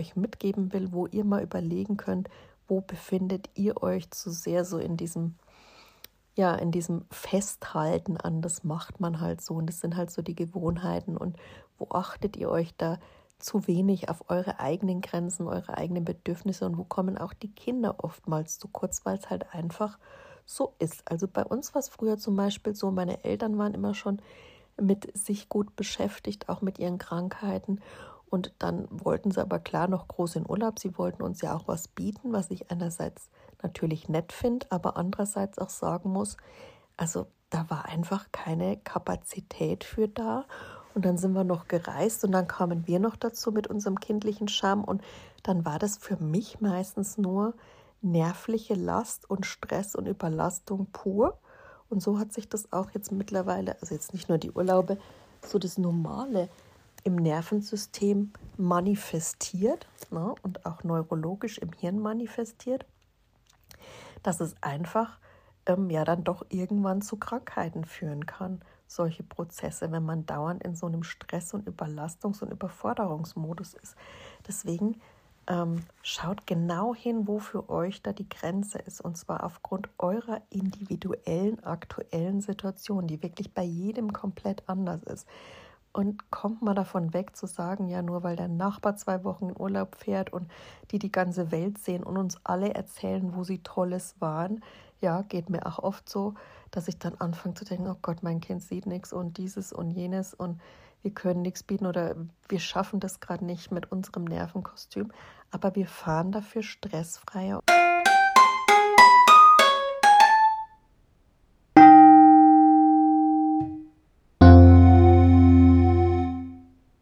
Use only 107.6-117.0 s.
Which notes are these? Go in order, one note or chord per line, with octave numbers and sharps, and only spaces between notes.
F4
G5
C6
G#4
B5
D#6
C#5
G#5
A5
D#4 G5
F2 C4 F4 F#5